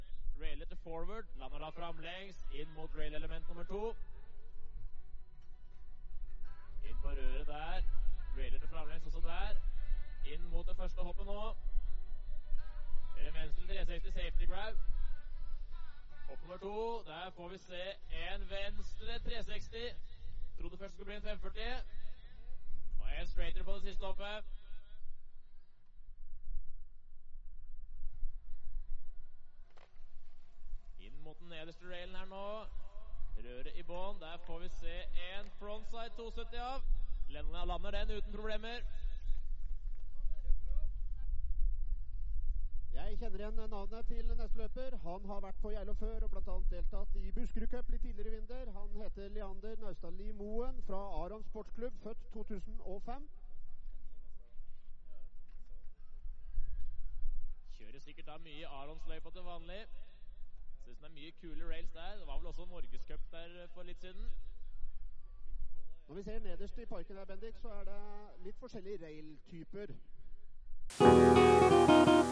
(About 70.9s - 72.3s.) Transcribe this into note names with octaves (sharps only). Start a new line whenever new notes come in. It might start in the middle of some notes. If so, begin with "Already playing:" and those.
E2 B2 G3 B3 F#4 G#4
F#4 G#4
F#4
F4 G4
D#4 F4
D#4 F4